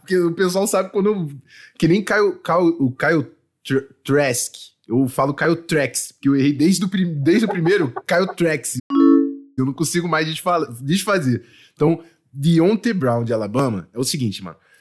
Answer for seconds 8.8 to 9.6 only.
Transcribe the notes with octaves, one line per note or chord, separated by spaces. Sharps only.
C#4 E4 A4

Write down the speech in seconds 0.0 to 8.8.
Porque o pessoal sabe quando eu. Que nem Caio, Caio, o Caio Trask. Eu falo Caio Trax, porque eu errei desde o, desde o primeiro Caio Trax, e